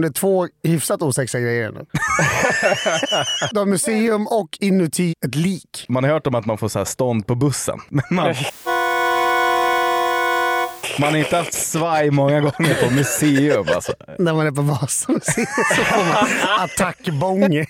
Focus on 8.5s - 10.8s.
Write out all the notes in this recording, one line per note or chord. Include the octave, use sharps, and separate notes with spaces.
F4 B4 F#5 C#6